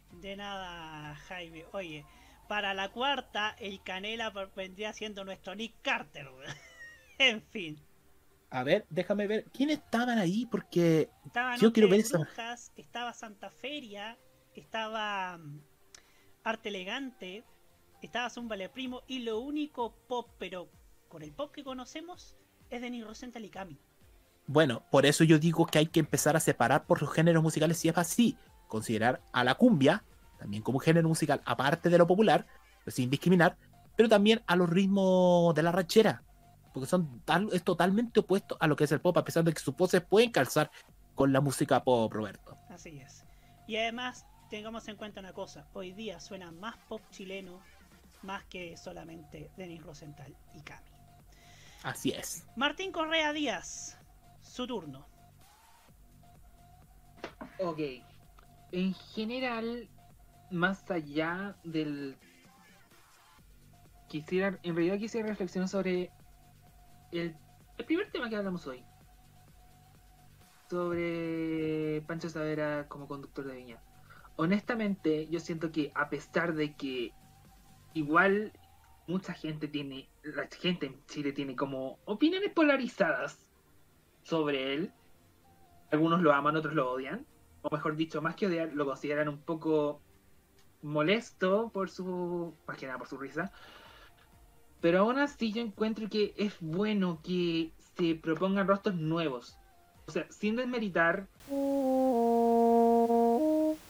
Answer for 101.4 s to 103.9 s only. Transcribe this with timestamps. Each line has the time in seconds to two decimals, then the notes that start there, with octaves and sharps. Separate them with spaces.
101.50 C#4
101.82 C4
102.13 A#3
103.08 A#3
103.38 D#4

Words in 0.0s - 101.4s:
De nada, Jaime. Oye, para la cuarta, el Canela vendría siendo nuestro Nick Carter. en fin. A ver, déjame ver. ¿Quién estaban ahí? Porque yo quiero ver Brujas, Estaba Santa Feria, estaba mm, Arte Elegante, estaba Zumbale Primo y lo único pop, pero con el pop que conocemos, es de Nick Rosenthal y Cami. Bueno, por eso yo digo que hay que empezar a separar por los géneros musicales si es así considerar a la cumbia también como género musical, aparte de lo popular, sin discriminar, pero también a los ritmos de la ranchera, porque son es totalmente opuesto a lo que es el pop, a pesar de que sus voces pueden calzar con la música pop, Roberto. Así es. Y además tengamos en cuenta una cosa, hoy día suena más pop chileno más que solamente Denis Rosenthal y Cami. Así es. Martín Correa Díaz, su turno. Ok. En general, más allá del... Quisiera, en realidad quisiera reflexionar sobre el, el primer tema que hablamos hoy. Sobre Pancho Savera como conductor de Viña. Honestamente, yo siento que a pesar de que igual mucha gente tiene, la gente en Chile tiene como opiniones polarizadas sobre él. Algunos lo aman, otros lo odian. O mejor dicho, más que odiar, lo consideran un poco molesto por su, más que nada por su risa. Pero aún así yo encuentro que es bueno que se propongan rostros nuevos. O sea, sin desmeritar